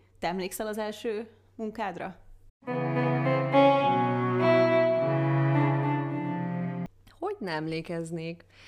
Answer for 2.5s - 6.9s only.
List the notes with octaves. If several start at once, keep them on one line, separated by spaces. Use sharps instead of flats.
C#3 E3 B3
B3
C4
C#4
B2 F#3
E4
C#3 E3
D4
D4
C3 F3 D4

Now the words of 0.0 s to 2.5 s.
Te emlékszel az első munkádra?